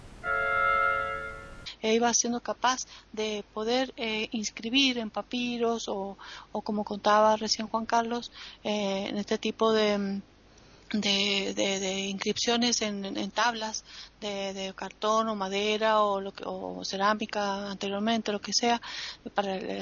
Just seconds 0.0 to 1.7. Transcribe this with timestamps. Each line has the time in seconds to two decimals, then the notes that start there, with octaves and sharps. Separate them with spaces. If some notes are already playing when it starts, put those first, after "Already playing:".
0.24 A4 C#5 E5 F5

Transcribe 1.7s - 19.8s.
e iba siendo capaz de poder eh, inscribir en papiros o, o, como contaba recién Juan Carlos, eh, en este tipo de de, de, inscripciones en, en, tablas de, cartón o madera o, lo que, o cerámica anteriormente, lo que sea, para